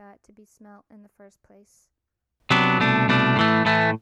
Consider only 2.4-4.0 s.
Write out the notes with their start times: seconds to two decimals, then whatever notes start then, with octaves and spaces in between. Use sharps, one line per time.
2.51 C3 F#3 B3 D4
2.79 C2 B2 A3 D4
3.08 C2 B2 A3 D4
3.36 A2 E3 A3
3.65 A2 E3 A3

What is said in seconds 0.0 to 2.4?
that to be smelt in the first place.